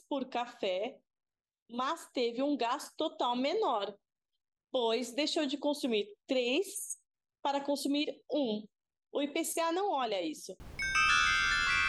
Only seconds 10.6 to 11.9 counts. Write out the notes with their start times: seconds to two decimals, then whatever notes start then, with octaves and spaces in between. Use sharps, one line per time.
10.79 G6 C#7
10.95 D#6 E6 G6 C#7 D7 E7
11.08 D6 F6 F#6 G#6 A6
11.26 C7
11.51 A6
11.67 C#6 B6 D7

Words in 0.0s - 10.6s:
por café, mas teve um gasto total menor, pois deixou de consumir três para consumir um. O IPCA não olha isso,